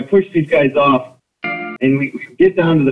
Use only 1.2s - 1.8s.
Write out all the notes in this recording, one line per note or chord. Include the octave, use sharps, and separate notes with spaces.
F3 A3 D4 F4 D5 F5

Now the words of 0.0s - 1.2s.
I, push these guys off,